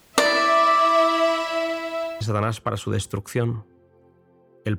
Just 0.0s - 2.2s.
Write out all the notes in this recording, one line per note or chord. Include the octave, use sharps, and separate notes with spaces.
E4 D5 E5